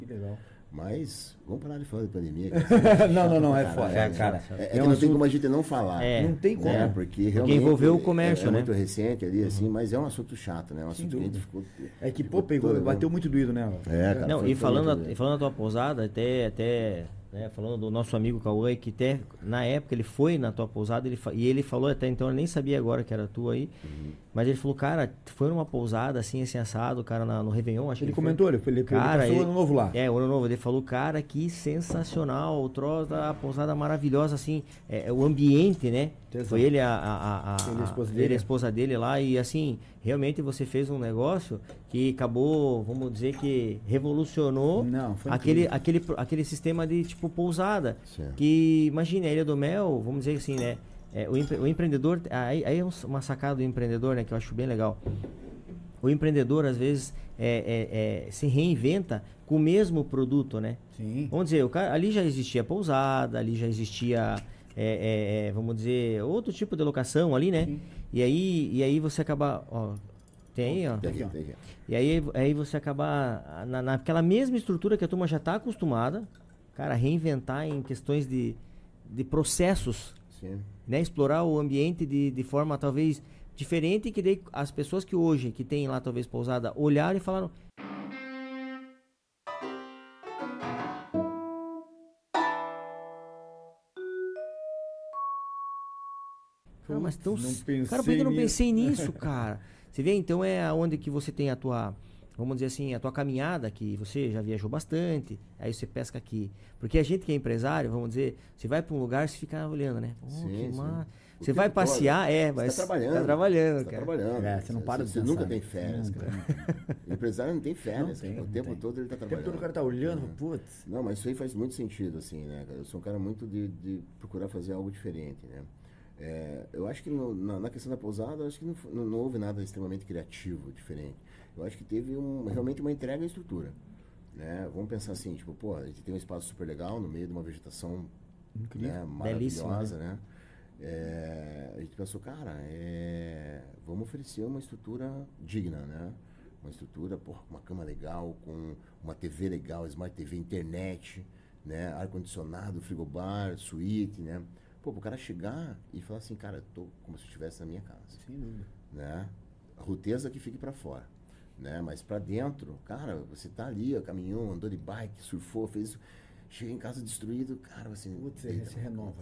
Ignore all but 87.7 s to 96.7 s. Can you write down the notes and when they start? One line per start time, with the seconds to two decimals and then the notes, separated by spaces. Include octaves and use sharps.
87.78 C#2 G2
88.12 C4
89.47 D5 E5 B5 D#6
89.61 C4 G4 A#4
90.23 F#4 A4
90.38 D#3 B3 C#4 F6
90.60 C2 A#2 B3 E4 F4 G#4
90.78 G#1 D2 D3 F#3
91.14 E4
92.34 E3 D4 E4 A5 B5
93.97 F#4
94.36 D#5
95.13 C#6